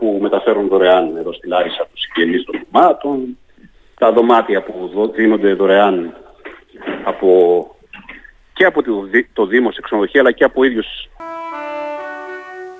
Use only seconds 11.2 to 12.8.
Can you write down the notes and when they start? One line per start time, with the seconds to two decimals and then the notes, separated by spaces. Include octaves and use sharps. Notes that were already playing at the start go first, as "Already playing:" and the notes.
Already playing: E4
11.52 D4
11.98 F#4
12.28 F#4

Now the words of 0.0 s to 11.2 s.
που μεταφέρουν δωρεάν εδώ στη Λάρισα τους συγγενείς των θυμάτων. Τα δωμάτια που δίνονται δωρεάν από, και από το, Δήμο σε ξενοδοχεία αλλά και από ίδιους